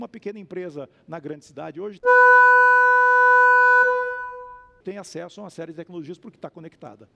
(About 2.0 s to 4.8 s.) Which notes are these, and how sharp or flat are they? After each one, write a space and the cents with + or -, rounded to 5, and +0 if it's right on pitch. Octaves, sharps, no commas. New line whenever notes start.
B4 +10